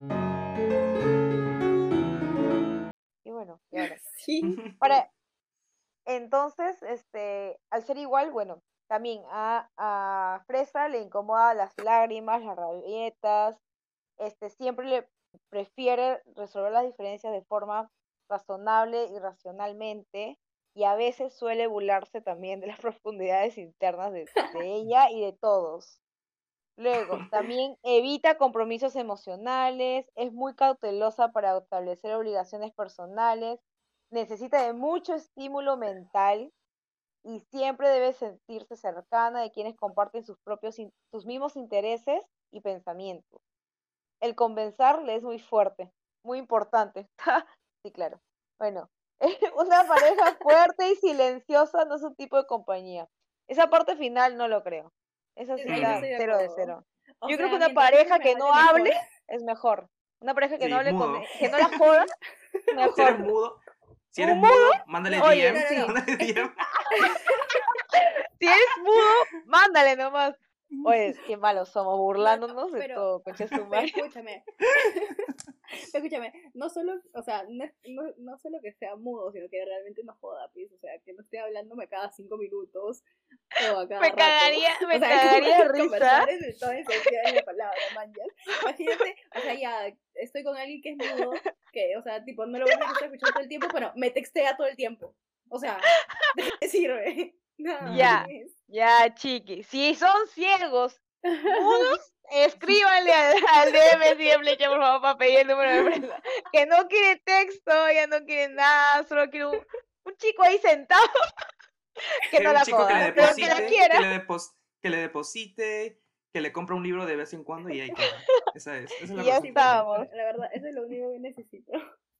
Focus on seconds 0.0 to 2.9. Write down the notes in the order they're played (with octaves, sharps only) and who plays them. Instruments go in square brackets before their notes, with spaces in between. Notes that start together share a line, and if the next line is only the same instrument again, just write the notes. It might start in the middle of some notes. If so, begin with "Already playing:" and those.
Already playing: [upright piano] C#3
F#2 D#5
A3
C5
G#4
C#3 A4
G#4
C#3
F#4
E2 E4
D#4
A3 C#4
D#4
E4